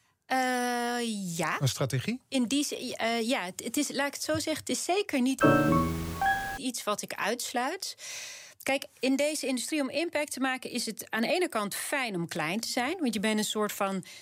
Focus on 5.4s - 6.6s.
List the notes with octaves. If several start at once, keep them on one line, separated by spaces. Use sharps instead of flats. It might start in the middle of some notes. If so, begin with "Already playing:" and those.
A#2 D3 D#4 C#5 E6 G6
E2 C#6
G5 G#6